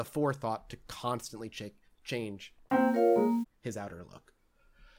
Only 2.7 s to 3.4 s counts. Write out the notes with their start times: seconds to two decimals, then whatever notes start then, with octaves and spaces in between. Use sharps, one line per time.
2.71 A#3 C4
2.94 F4 A#4 C#5 F5
3.16 G#3 A#3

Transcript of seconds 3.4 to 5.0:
his outer look.